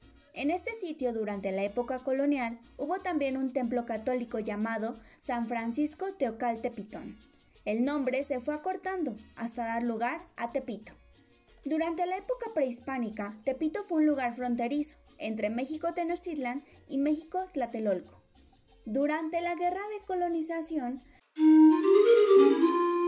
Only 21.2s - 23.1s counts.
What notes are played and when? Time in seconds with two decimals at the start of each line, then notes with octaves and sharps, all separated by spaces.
21.37 D#4
21.70 F4
21.82 G4
21.93 G#4
22.05 A#4
22.15 G#4
22.26 G4
22.38 C#4
22.49 E4
22.60 F4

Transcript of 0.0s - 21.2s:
En este sitio durante la época colonial hubo también un templo católico llamado San Francisco Teocaltepitón. El nombre se fue acortando hasta dar lugar a Tepito. Durante la época prehispánica, Tepito fue un lugar fronterizo entre México Tenochtitlan y México Tlatelolco. Durante la guerra de colonización